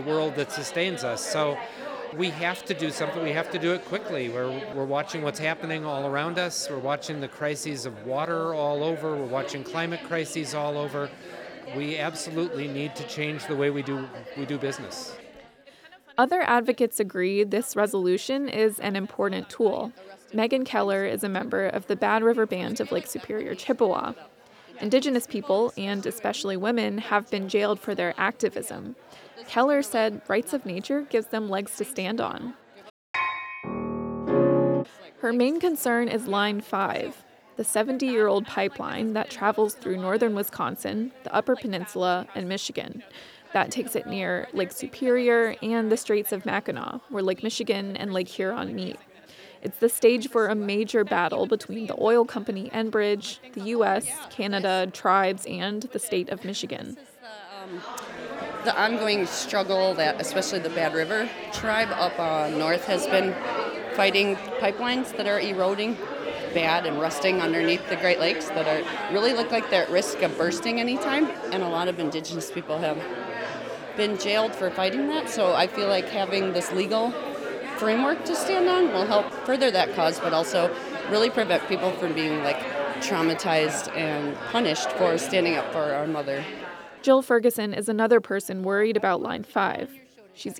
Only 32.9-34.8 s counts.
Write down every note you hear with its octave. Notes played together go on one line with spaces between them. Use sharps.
C6 A#6 C#7 D#7
D#1
C#3 F3 G#3 B3 C#4 D4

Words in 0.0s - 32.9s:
world that sustains us. So we have to do something. We have to do it quickly. We're, we're watching what's happening all around us. We're watching the crises of water all over. We're watching climate crises all over we absolutely need to change the way we do we do business. Other advocates agree this resolution is an important tool. Megan Keller is a member of the Bad River Band of Lake Superior Chippewa. Indigenous people, and especially women, have been jailed for their activism. Keller said rights of nature gives them legs to stand on.